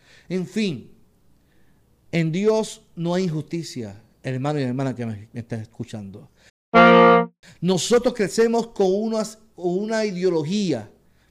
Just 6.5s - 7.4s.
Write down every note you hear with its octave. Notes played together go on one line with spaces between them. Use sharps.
F3 A#3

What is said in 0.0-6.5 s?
En fin, en Dios no hay injusticia, hermano y hermana que me, estás escuchando.